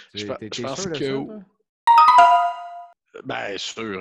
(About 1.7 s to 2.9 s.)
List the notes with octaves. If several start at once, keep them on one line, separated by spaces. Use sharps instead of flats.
A#5
D#6
B5
F5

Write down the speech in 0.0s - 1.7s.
Je, pense sûr que.